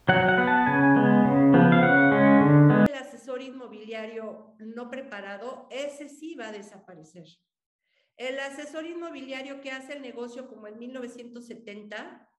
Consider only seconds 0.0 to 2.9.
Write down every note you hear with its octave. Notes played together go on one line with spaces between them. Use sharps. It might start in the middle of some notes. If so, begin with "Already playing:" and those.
F#3 F#5
F#5
B3
A5
C#3 G#5
G#3 B3
C#3
F3 B3
F5
C#3 F#5
G#3 C#4
D3
G#3 B3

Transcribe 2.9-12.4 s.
el asesor inmobiliario no preparado, ese sí va a desaparecer. El asesor inmobiliario que hace el negocio como en 1970,